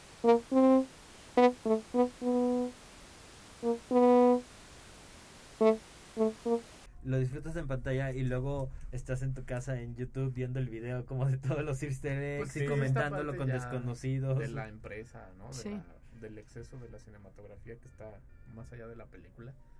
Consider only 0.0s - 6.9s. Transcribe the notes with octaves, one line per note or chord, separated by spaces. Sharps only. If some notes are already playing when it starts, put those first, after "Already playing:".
A#3
C4
B3
A3
B3
B3
A#3
B3
A3
A3
A#3